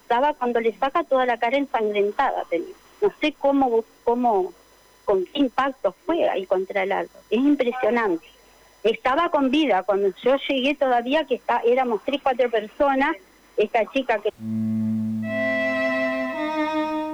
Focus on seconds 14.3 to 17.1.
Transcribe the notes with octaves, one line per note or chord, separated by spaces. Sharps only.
A2
C4 E5
D#4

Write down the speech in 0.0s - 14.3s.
estaba cuando le saca toda la cara ensangrentada, tenía. No sé cómo, cómo, con qué impacto fue ahí contra el árbol. Es impresionante. Estaba con vida, cuando yo llegué todavía, que está, éramos tres, cuatro personas, esta chica que